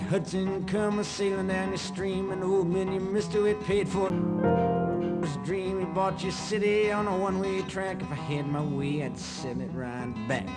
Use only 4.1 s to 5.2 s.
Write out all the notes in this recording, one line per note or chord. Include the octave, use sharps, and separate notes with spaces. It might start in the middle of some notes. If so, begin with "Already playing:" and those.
Already playing: A#1 G#2 F3
C5
F1 F2 C3 F3 F4 A#4
G#1 G#2 F3